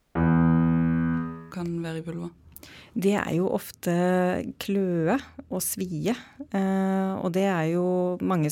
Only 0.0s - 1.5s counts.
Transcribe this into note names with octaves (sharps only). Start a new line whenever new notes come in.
E2